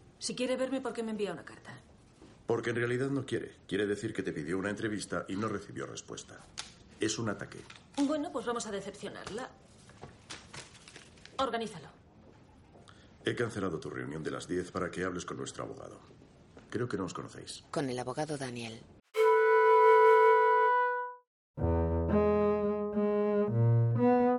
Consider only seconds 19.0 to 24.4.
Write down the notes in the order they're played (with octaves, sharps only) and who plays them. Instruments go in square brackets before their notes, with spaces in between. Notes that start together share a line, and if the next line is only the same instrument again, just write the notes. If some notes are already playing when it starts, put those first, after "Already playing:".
[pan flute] A4 [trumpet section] B4
[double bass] E2
G#3
G#3
A#2
B3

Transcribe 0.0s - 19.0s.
Si quiere verme, ¿por qué me envía una carta? Porque en realidad no quiere. Quiere decir que te pidió una entrevista y no recibió respuesta. Es un ataque. Bueno, pues vamos a decepcionarla. Organízalo. He cancelado tu reunión de las 10 para que hables con nuestro abogado. Creo que no os conocéis. Con el abogado Daniel.